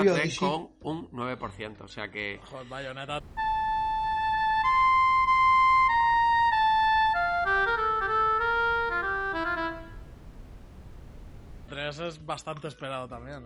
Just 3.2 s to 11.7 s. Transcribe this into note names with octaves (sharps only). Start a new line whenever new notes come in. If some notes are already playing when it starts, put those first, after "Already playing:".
A5
C6
C6
A#5
A5
F5
G4
A#4
A4
G4
A4
A#4
F4
G4
E4
F4
E4